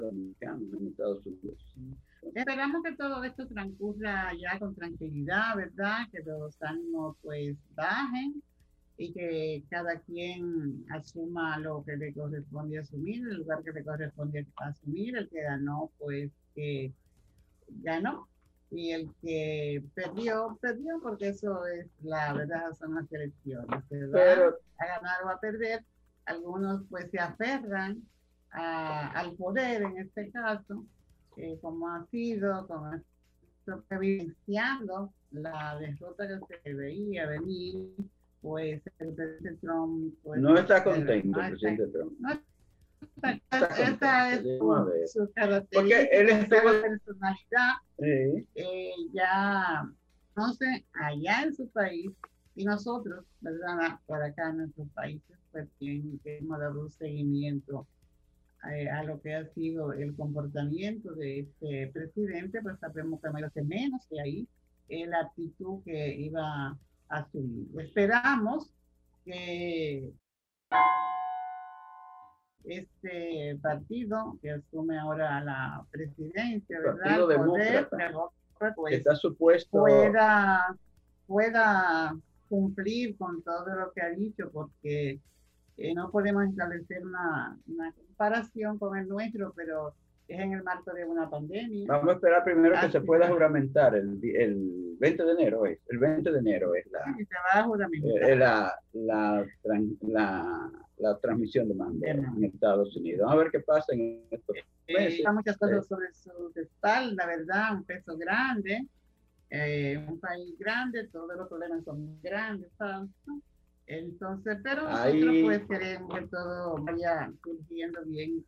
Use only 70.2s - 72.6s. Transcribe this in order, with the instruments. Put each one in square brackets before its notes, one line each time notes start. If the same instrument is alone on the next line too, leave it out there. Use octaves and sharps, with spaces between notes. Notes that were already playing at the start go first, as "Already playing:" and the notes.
[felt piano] F#5 A5 B5 C6 G#6 C7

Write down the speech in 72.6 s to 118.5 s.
este partido que asume ahora la presidencia, ¿verdad? Poder, pues, está supuesto pueda, pueda cumplir con todo lo que ha dicho, porque eh, no podemos establecer una, una comparación con el nuestro, pero es en el marco de una pandemia. Vamos a esperar primero que se pueda juramentar el, el 20 de enero, es, el 20 de enero es la, sí, se va a juramentar. Eh, la, la, la, la, transmisión de mando en Estados Unidos. Vamos a ver qué pasa en estos eh, meses. Hay muchas cosas sobre su espalda, verdad, un peso grande, eh, un país grande, todos los problemas son grandes, ¿sabes? Entonces, pero nosotros pues queremos que todo vaya surgiendo bien,